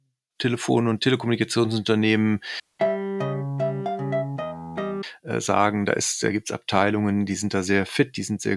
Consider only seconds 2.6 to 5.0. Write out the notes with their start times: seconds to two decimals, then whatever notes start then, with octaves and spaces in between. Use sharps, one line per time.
2.81 G3 E5
3.20 C#3 D#5
3.59 G3 E5
3.86 F5
3.99 C#3
4.12 E5
4.38 E2 D#5
4.77 G3 D#5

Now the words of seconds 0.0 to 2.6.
Telefon- und Telekommunikationsunternehmen